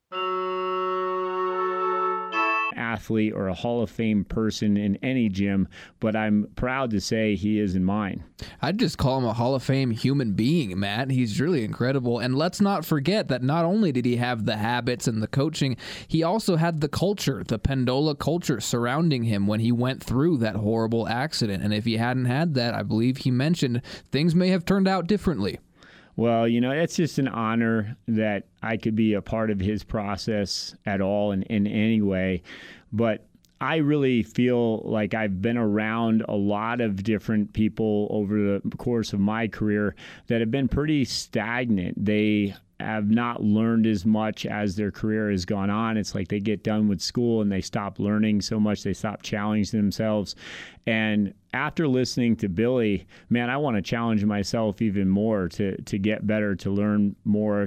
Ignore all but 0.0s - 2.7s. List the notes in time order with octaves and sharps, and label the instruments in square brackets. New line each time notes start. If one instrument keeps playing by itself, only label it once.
[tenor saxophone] F#3 [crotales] E6 F7
[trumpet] A4
[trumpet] E4 [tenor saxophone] A4 [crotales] C#6 E7 G7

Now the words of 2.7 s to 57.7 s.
athlete or a Hall of Fame person in any gym, but I'm proud to say he is in mine. I'd just call him a Hall of Fame human being, Matt. He's really incredible. And let's not forget that not only did he have the habits and the coaching, he also had the culture, the Pendola culture surrounding him when he went through that horrible accident. And if he hadn't had that, I believe he mentioned things may have turned out differently. Well, you know, it's just an honor that I could be a part of his process at all in, in any way. But I really feel like I've been around a lot of different people over the course of my career that have been pretty stagnant. They have not learned as much as their career has gone on. It's like they get done with school and they stop learning so much, they stop challenging themselves. And after listening to Billy, man, I want to challenge myself even more to to get better, to learn more,